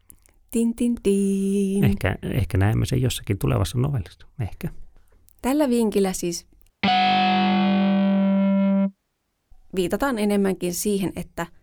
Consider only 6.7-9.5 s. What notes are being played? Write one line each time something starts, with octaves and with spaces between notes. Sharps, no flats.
G3 F#5